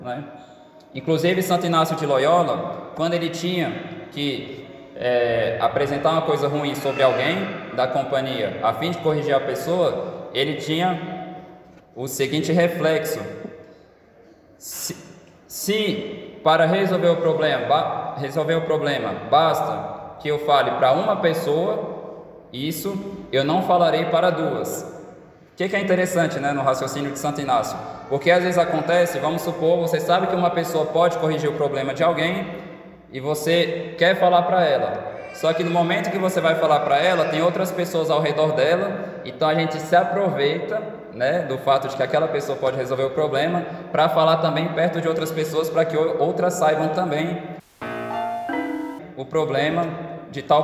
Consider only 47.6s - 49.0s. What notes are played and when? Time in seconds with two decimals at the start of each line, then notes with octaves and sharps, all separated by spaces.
47.81 A#1 A#2
48.11 F5 A5
48.49 C#4 D#4 E4 B4